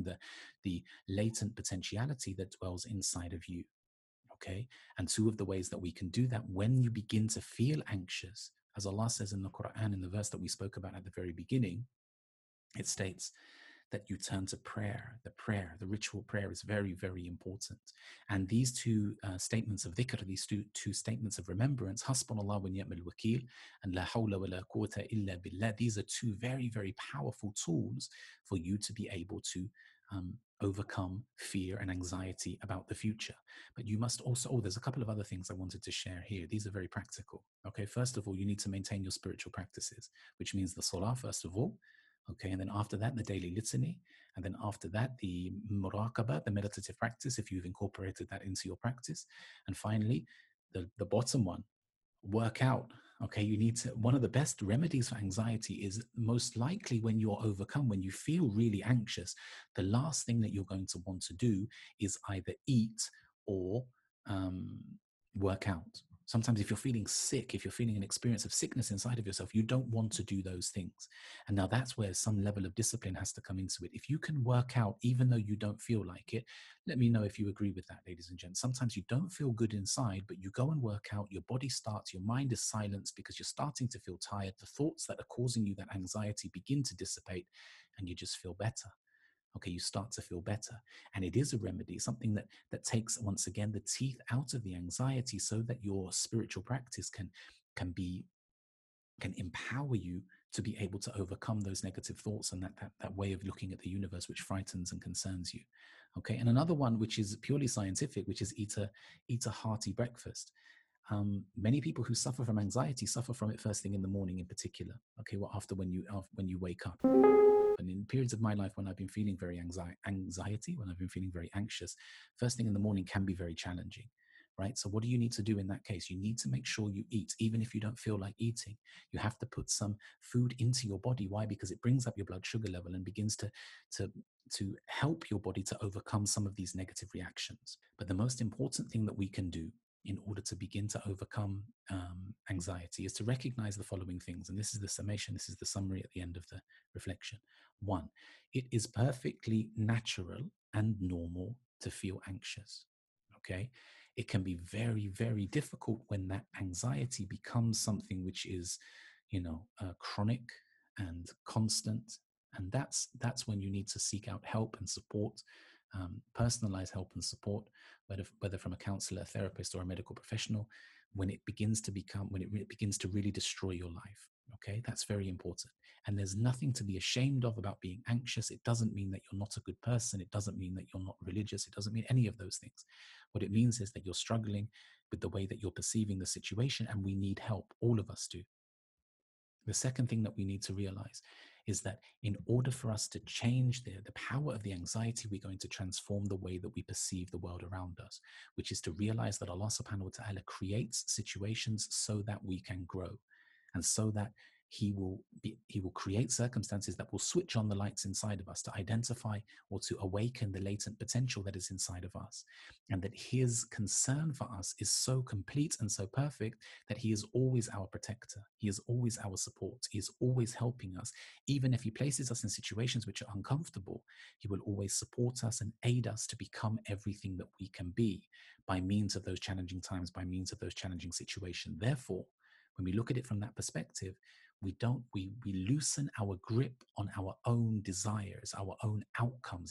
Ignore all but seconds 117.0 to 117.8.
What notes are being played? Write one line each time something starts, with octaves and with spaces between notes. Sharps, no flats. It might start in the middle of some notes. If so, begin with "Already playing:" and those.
C4
G4
G#4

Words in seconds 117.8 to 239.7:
And in periods of my life when i've been feeling very anxiety anxiety when i've been feeling very anxious first thing in the morning can be very challenging right? So what do you need to do in that case? You need to make sure you eat even if you don't feel like eating. You have to put some food into your body. Why? Because it brings up your blood sugar level and begins to to to help your body to overcome some of these negative reactions. But the most important thing that we can do in order to begin to overcome um, anxiety is to recognize the following things. And this is the summation, this is the summary at the end of the reflection. One, it is perfectly natural and normal to feel anxious. Okay. It can be very, very difficult when that anxiety becomes something which is, you know, uh, chronic and constant. And that's that's when you need to seek out help and support um, personalized help and support, whether, whether from a counselor, a therapist, or a medical professional, when it begins to become, when it re- begins to really destroy your life. Okay, that's very important. And there's nothing to be ashamed of about being anxious. It doesn't mean that you're not a good person. It doesn't mean that you're not religious. It doesn't mean any of those things. What it means is that you're struggling with the way that you're perceiving the situation, and we need help. All of us do. The second thing that we need to realize is that in order for us to change the, the power of the anxiety, we're going to transform the way that we perceive the world around us, which is to realize that Allah subhanahu wa ta'ala creates situations so that we can grow and so that he will be he will create circumstances that will switch on the lights inside of us to identify or to awaken the latent potential that is inside of us. And that his concern for us is so complete and so perfect that he is always our protector. He is always our support. He is always helping us. Even if he places us in situations which are uncomfortable he will always support us and aid us to become everything that we can be by means of those challenging times by means of those challenging situations. Therefore when we look at it from that perspective we don't we we loosen our grip on our own desires our own outcomes.